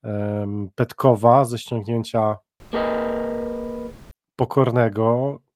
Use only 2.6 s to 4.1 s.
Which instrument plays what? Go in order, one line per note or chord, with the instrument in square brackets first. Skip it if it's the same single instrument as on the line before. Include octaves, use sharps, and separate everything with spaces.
[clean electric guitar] A#3 G#4 A#4 B4 D#5